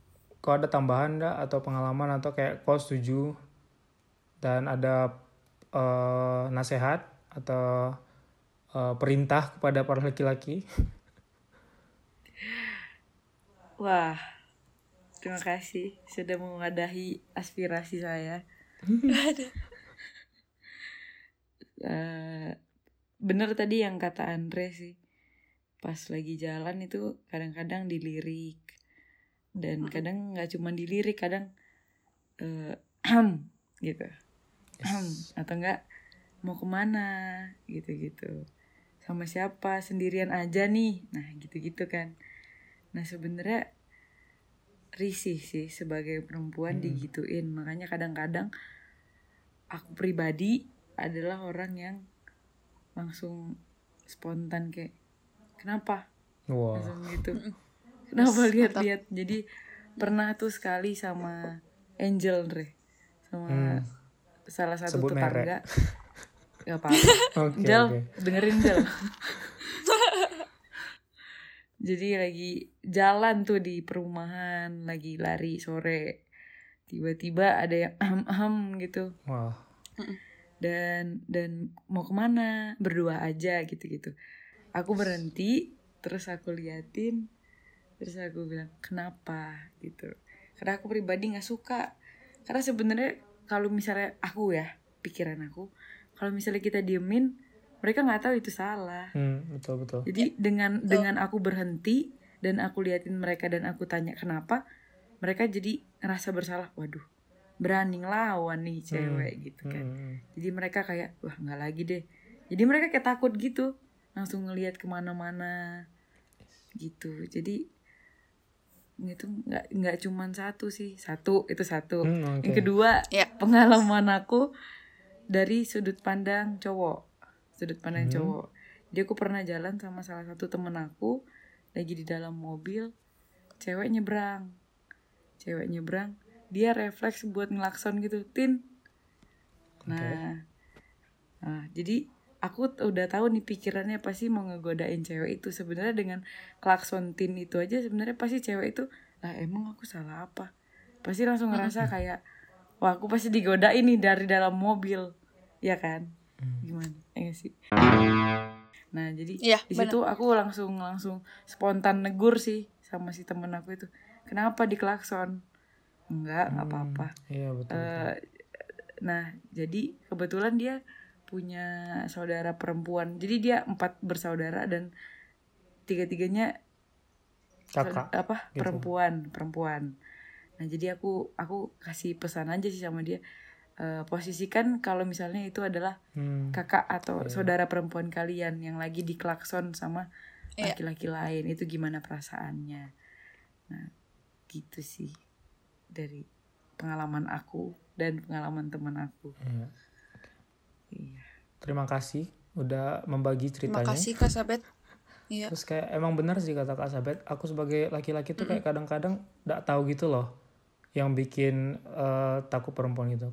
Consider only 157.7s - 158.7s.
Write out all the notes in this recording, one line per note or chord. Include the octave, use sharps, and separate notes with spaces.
G#2
E2
B2
G2
A2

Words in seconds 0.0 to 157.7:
kau ada tambahan nggak atau pengalaman atau kayak kau setuju dan ada eh, nasihat atau eh, perintah kepada para laki-laki Wah, terima kasih sudah mengadahi aspirasi saya. Eh, bener tadi yang kata Andre sih. Pas lagi jalan itu kadang-kadang dilirik dan kadang nggak cuma dilirik, kadang eh, gitu. Atau enggak mau ke mana gitu-gitu. Sama siapa sendirian aja nih. Nah gitu-gitu kan. Nah sebenarnya risih sih sebagai perempuan digituin. Makanya kadang-kadang aku pribadi adalah orang yang langsung spontan kayak kenapa? Wah. Langsung gitu. Kenapa lihat-lihat jadi pernah tuh sekali sama Angel Re sama salah satu Sebut tetangga. Merek. Gak apa-apa. Oke, Jel oke. dengerin Jel jadi lagi jalan tuh di perumahan lagi lari sore. Tiba-tiba ada yang ahem ahem gitu. Wah. dan dan mau ke mana? Berdua aja gitu-gitu. Aku berhenti terus aku liatin terus aku bilang kenapa? gitu. Karena aku pribadi nggak suka. Karena sebenarnya kalau misalnya aku ya pikiran aku kalau misalnya kita diemin mereka nggak tahu itu salah Hmm, betul betul. jadi dengan dengan aku berhenti dan aku liatin mereka dan aku tanya kenapa, mereka jadi ngerasa bersalah. Waduh, berani ngelawan nih cewek gitu kan. Hmm. Jadi mereka kayak wah nggak lagi deh. Jadi mereka kayak takut gitu, langsung ngelihat ke mana-mana gitu. Jadi itu nggak nggak cuman satu sih, satu itu satu. Hmm, oke. Yang kedua Ya. pengalaman aku dari sudut pandang cowok sudut pandang Hmm. cowok. Dia aku pernah jalan sama salah satu temen aku lagi di dalam mobil cewek nyebrang. Cewek nyebrang dia refleks buat ngelakson gitu tin. Nah nah jadi aku udah tahu nih pikirannya pasti mau ngegodain cewek itu. Sebenarnya dengan klakson tin itu aja sebenarnya pasti cewek itu lah emang aku salah apa? Pasti langsung ngerasa kayak wah aku pasti digodain nih dari dalam mobil. Ya kan? Gimana ya sih?